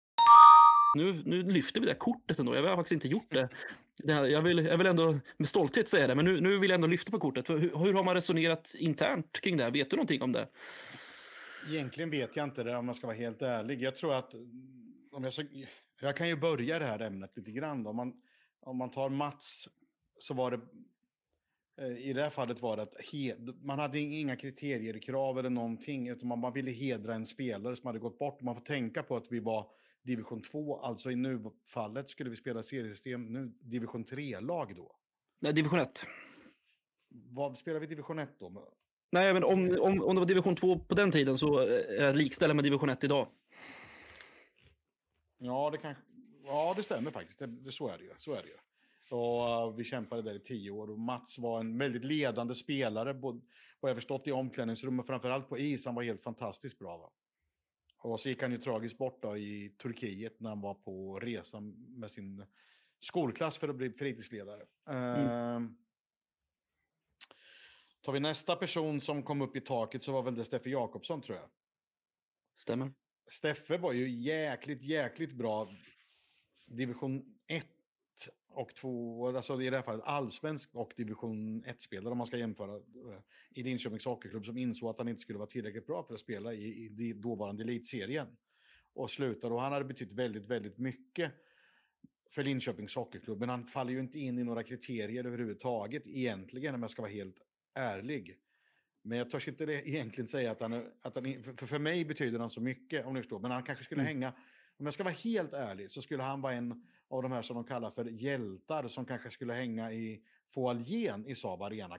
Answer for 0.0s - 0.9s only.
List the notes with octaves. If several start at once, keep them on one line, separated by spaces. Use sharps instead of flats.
A#5
D6
D#6
D6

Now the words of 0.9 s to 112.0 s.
Nu, nu lyfter vi det kortet ändå. Jag har faktiskt inte gjort det. det här, jag, vill, jag vill ändå med stolthet säga det, men nu, nu vill jag ändå lyfta på kortet. Hur, hur har man resonerat internt kring det här? Vet du någonting om det? Egentligen vet jag inte det om jag ska vara helt ärlig. Jag tror att om jag, så, jag kan ju börja det här ämnet lite grann. Om man, om man tar Mats så var det eh, i det här fallet var det att he, man hade inga kriterier, krav eller någonting, utan man bara ville hedra en spelare som hade gått bort. Man får tänka på att vi var division 2, alltså i nu-fallet skulle vi spela seriesystem, nu division 3-lag då. Nej, division 1. Vad spelar vi division 1 då? Nej, men om, om, om det var division 2 på den tiden så är det likställa med division 1 idag. Ja, det, kan, ja, det stämmer faktiskt. Det, det, så är det ju. Så är det ju. Och uh, vi kämpade där i tio år och Mats var en väldigt ledande spelare, både, vad jag förstått i omklädningsrummet, framförallt på is. Han var helt fantastiskt bra. Va? Och så gick han ju tragiskt bort då i Turkiet när han var på resa med sin skolklass för att bli fritidsledare. Mm. Uh, Tar vi nästa person som kom upp i taket så var väl det Steffe Jakobsson tror jag. Stämmer. Steffe var ju jäkligt, jäkligt bra. Division 1 och 2, alltså i det här fallet allsvensk och division 1-spelare om man ska jämföra. Eh, I Linköpings Hockeyklubb som insåg att han inte skulle vara tillräckligt bra för att spela i, i dåvarande elitserien. Och slutade, och han hade betytt väldigt, väldigt mycket för Linköpings Hockeyklubb. Men han faller ju inte in i några kriterier överhuvudtaget egentligen om jag ska vara helt ärlig. Men jag törs inte det egentligen säga att han, är, att han för, för mig betyder han så mycket, om ni förstår. Men han kanske skulle mm. hänga, om jag ska vara helt ärlig, så skulle han vara en av de här som de kallar för hjältar som kanske skulle hänga i foajén i Saab Arena.